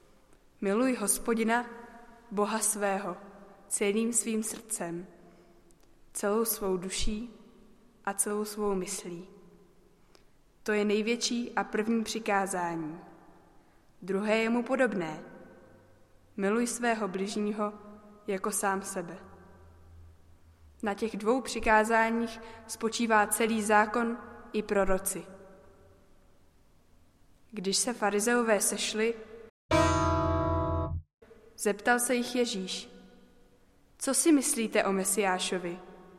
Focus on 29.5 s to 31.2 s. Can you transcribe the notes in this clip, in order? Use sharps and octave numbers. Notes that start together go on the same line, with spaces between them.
E1 F2 B2 D3 D#4 E4